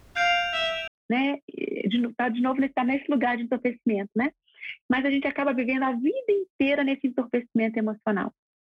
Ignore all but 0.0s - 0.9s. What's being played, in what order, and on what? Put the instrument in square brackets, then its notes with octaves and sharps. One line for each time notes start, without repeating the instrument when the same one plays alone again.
[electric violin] F5 [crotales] G6 D7 F7
[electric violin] E5